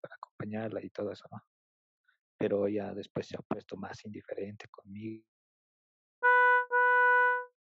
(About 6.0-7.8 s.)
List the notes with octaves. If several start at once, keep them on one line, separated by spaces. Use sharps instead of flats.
B4
B4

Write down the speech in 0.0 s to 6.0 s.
para acompañarla y todo eso, ¿no? Pero ella después se ha puesto más indiferente conmigo